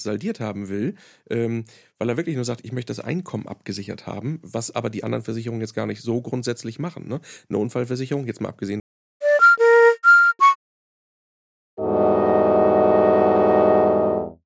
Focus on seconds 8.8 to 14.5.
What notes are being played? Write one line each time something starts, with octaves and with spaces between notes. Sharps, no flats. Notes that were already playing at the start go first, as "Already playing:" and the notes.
D5
F6
A#4
F6
C#6
E2 G#2 G3 F#4 A4 D#5